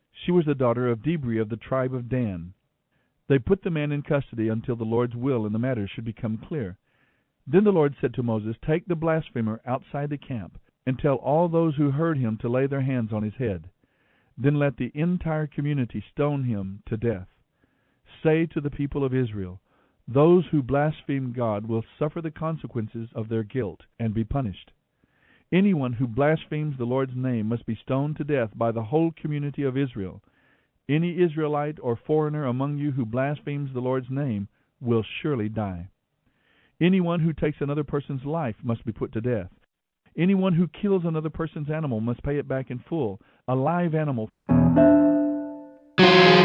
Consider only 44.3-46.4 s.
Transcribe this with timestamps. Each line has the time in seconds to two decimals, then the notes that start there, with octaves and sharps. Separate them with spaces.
44.49 E2 B2 C#4
44.76 D4 C5 E5
45.99 F#3 F4
46.26 G#4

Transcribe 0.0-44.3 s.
She was the daughter of Dibri of the tribe of Dan. They put the man in custody until the Lord's will in the matter should become clear. Then the Lord said to Moses, Take the blasphemer outside the camp and tell all those who heard him to lay their hands on his head. Then let the entire community stone him to death. Say to the people of Israel, Those who blaspheme God will suffer the consequences of their guilt and be punished. Anyone who blasphemes the Lord's name must be stoned to death by the whole community of Israel. Any Israelite or foreigner among you who blasphemes the Lord's name will surely die. Anyone who takes another person's life must be put to death. Anyone who kills another person's animal must pay it back in full, a live animal